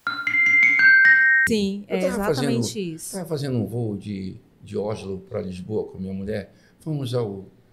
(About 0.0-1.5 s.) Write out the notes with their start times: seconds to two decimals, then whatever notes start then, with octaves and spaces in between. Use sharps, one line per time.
0.07 F6
0.27 C7
0.46 C7
0.63 C#7
0.79 G6
1.05 A#6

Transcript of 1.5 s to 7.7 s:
Sim, é exatamente fazendo, isso. Estava fazendo um voo de, de Oslo para Lisboa com minha mulher. Fomos ao,